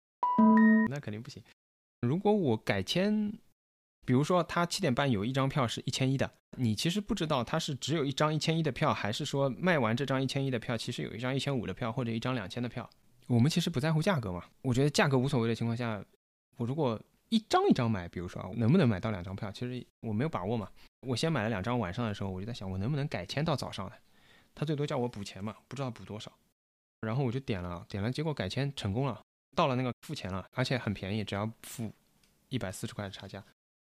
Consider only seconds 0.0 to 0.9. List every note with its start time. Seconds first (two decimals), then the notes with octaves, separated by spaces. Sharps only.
0.23 B5
0.38 A3
0.57 A#6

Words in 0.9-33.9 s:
那肯定不行。如果我改签，比如说他七点半有一张票是一千一的，你其实不知道他是只有一张一千一的票，还是说卖完这张一千一的票，其实有一张一千五的票或者一张两千的票。我们其实不在乎价格嘛，我觉得价格无所谓的情况下，我如果一张一张买，比如说能不能买到两张票，其实我没有把握嘛。我先买了两张，晚上的时候我就在想，我能不能改签到早上的？他最多叫我补钱嘛，不知道补多少。然后我就点了，点了，结果改签成功了，到了那个付钱了，而且很便宜，只要付。一百四十块的差价，